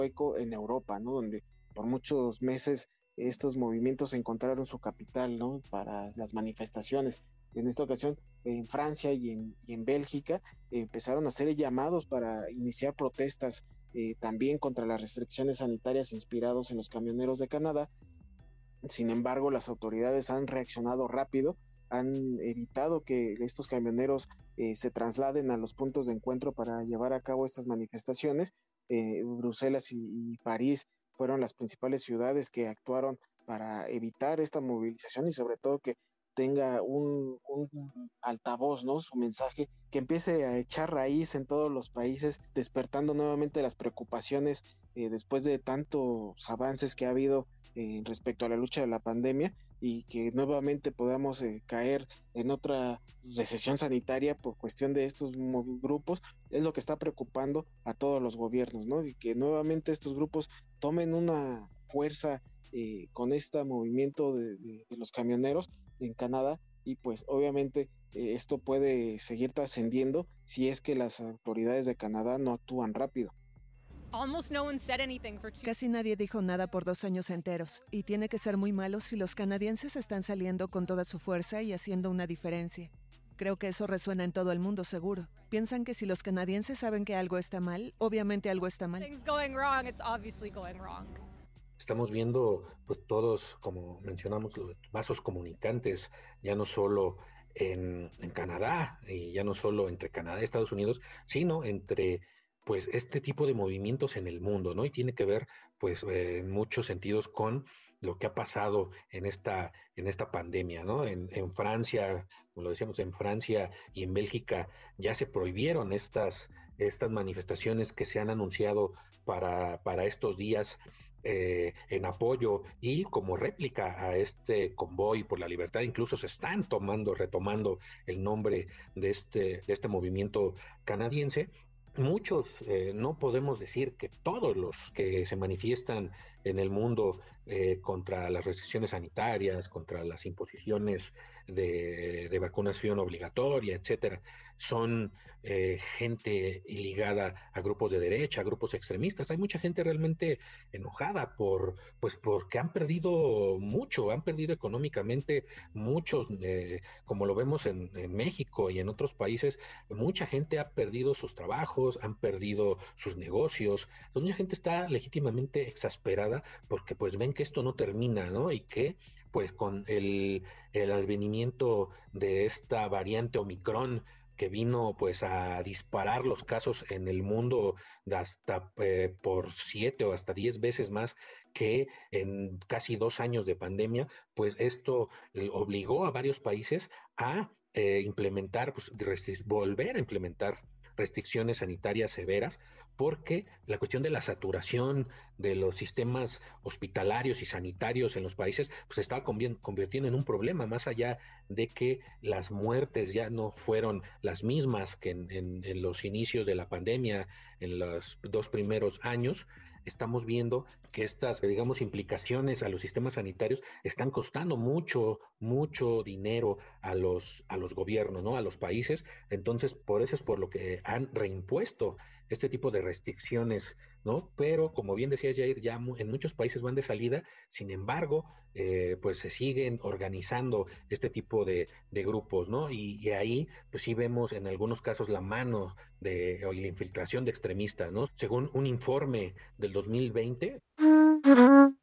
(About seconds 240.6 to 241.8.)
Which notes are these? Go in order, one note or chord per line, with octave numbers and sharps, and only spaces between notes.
D#4
C#4
B3
C#4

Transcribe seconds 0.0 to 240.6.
eco en Europa, ¿no? Donde por muchos meses estos movimientos encontraron su capital, ¿no? Para las manifestaciones. En esta ocasión en Francia y en, Bélgica, empezaron a hacer llamados para iniciar protestas eh, también contra las restricciones sanitarias inspirados en los camioneros de Canadá. Sin embargo, las autoridades han reaccionado rápido, han evitado que estos camioneros eh, se trasladen a los puntos de encuentro para llevar a cabo estas manifestaciones. Eh, Bruselas y, París fueron las principales ciudades que actuaron para evitar esta movilización y sobre todo que tenga un, altavoz, ¿no? Su mensaje que empiece a echar raíz en todos los países, despertando nuevamente las preocupaciones eh, después de tantos avances que ha habido eh, respecto a la lucha de la pandemia y que nuevamente podamos eh, caer en otra recesión sanitaria por cuestión de estos grupos, es lo que está preocupando a todos los gobiernos, ¿no? Y que nuevamente estos grupos tomen una fuerza con este movimiento de los camioneros en Canadá y pues obviamente eh, esto puede seguir trascendiendo si es que las autoridades de Canadá no actúan rápido. Casi nadie dijo nada por dos años enteros, y tiene que ser muy malo si los canadienses están saliendo con toda su fuerza y haciendo una diferencia. Creo que eso resuena en todo el mundo seguro. Piensan que si los canadienses saben que algo está mal, obviamente algo está mal estamos viendo pues todos, como mencionamos, los vasos comunicantes, ya no solo en, Canadá, y ya no solo entre Canadá y Estados Unidos, sino entre pues este tipo de movimientos en el mundo, ¿no? Y tiene que ver, pues, eh, en muchos sentidos con lo que ha pasado en esta, en esta pandemia, ¿no? En, Francia, como lo decíamos, en Francia y en Bélgica ya se prohibieron estas, estas manifestaciones que se han anunciado para, para estos días eh, en apoyo y como réplica a este convoy por la libertad, incluso se están tomando, retomando el nombre de este, de este movimiento canadiense muchos, eh, no podemos decir que todos los que se manifiestan en el mundo eh, contra las restricciones sanitarias, contra las imposiciones de, vacunación obligatoria, etcétera, son eh, gente ligada a grupos de derecha, a grupos extremistas. Hay mucha gente realmente enojada por, pues, porque han perdido mucho, han perdido económicamente muchos, como lo vemos en México y en otros países, mucha gente ha perdido sus trabajos han perdido sus negocios. Entonces, mucha gente está legítimamente exasperada porque pues ven que esto no termina, ¿no? Y que pues con el, el advenimiento de esta variante Omicron que vino pues a disparar los casos en el mundo hasta eh, por siete o hasta diez veces más que en casi dos años de pandemia, pues esto obligó a varios países a eh, implementar, pues volver a implementar restricciones sanitarias severas, porque la cuestión de la saturación de los sistemas hospitalarios y sanitarios en los países pues, se está convirtiendo en un problema, más allá de que las muertes ya no fueron las mismas que en los inicios de la pandemia, en los dos primeros años, estamos viendo que estas, digamos, implicaciones a los sistemas sanitarios están costando mucho, mucho dinero a los, a los gobiernos, ¿no? A los países. Entonces, por eso es por lo que han reimpuesto este tipo de restricciones, ¿no? Pero como bien decía Jair, ya en muchos países van de salida, sin embargo, eh, pues se siguen organizando este tipo de, grupos, ¿no? Y, ahí, pues sí vemos en algunos casos la mano de, o la infiltración de extremistas, ¿no? Según un informe del 2020